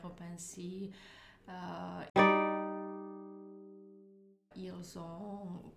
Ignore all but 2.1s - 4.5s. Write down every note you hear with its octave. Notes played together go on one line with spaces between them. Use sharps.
G3 D#4 D5